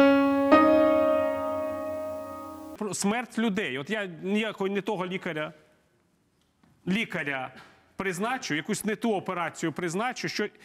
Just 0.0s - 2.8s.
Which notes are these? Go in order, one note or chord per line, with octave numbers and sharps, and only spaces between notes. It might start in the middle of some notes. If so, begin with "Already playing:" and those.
Already playing: C#4 C#5
D#4 D#5